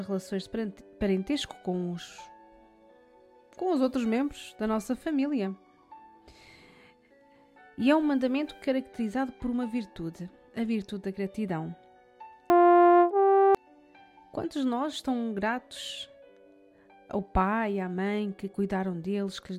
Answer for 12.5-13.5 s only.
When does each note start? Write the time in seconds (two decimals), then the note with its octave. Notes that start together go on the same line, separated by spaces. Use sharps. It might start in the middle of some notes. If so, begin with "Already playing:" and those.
Already playing: F4
13.13 G4